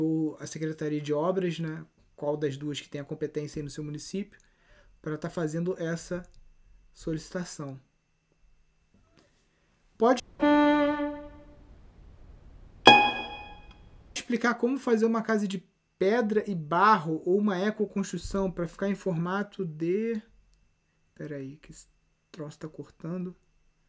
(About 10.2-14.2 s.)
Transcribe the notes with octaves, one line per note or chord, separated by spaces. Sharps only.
D4
G#5